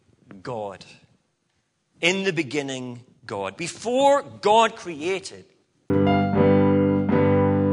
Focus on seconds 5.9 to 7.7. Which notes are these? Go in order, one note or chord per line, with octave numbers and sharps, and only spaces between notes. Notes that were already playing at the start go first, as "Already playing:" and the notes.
Already playing: G2 D3 G3 B3
F5
G2 D3 G3 B3
G2 D3 G3 B3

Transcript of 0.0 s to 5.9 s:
God. In the beginning, God. Before God created,